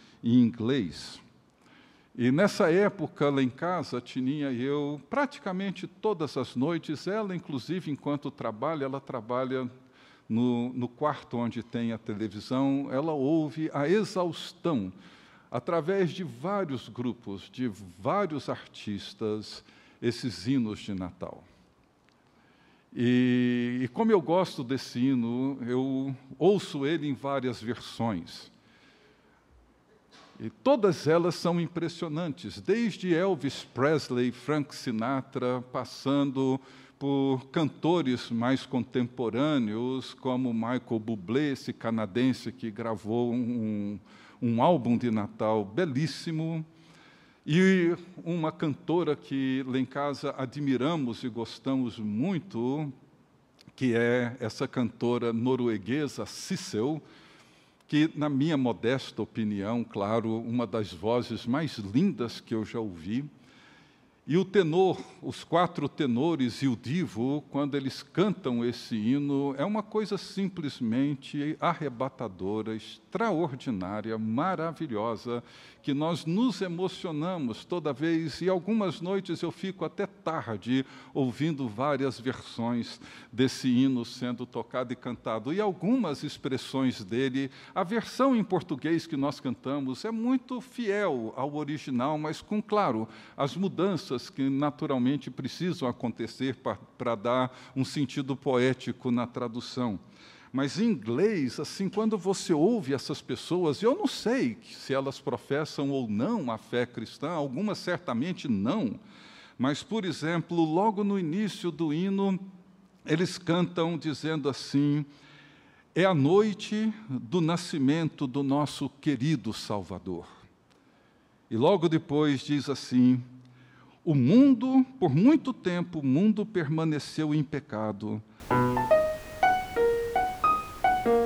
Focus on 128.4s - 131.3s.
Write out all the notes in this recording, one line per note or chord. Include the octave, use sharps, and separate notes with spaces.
B2
A5
D#5
F#5
A#4
F#5
D#6
F#5
A#3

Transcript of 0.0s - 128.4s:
em inglês. E nessa época, lá em casa, Tininha e eu, praticamente todas as noites, ela, inclusive, enquanto trabalha, ela trabalha no, no quarto onde tem a televisão, ela ouve a exaustão, através de vários grupos, de vários artistas, esses hinos de Natal. E, e, como eu gosto desse hino, eu ouço ele em várias versões. E todas elas são impressionantes, desde Elvis Presley, Frank Sinatra, passando por cantores mais contemporâneos, como Michael Bublé, esse canadense que gravou um, um álbum de Natal belíssimo. E uma cantora que lá em casa admiramos e gostamos muito, que é essa cantora norueguesa Sissel, que, na minha modesta opinião, claro, uma das vozes mais lindas que eu já ouvi. E o tenor, os quatro tenores e o divo, quando eles cantam esse hino, é uma coisa simplesmente arrebatadora, extraordinária, maravilhosa, que nós nos emocionamos toda vez, e algumas noites eu fico até tarde ouvindo várias versões desse hino sendo tocado e cantado, e algumas expressões dele. A versão em português que nós cantamos é muito fiel ao original, mas com, claro, as mudanças que naturalmente precisam acontecer para dar um sentido poético na tradução. Mas em inglês, assim, quando você ouve essas pessoas, eu não sei se elas professam ou não a fé cristã, algumas certamente não. Mas, por exemplo, logo no início do hino, eles cantam dizendo assim: É a noite do nascimento do nosso querido Salvador. E logo depois diz assim: O mundo, por muito tempo, o mundo permaneceu em pecado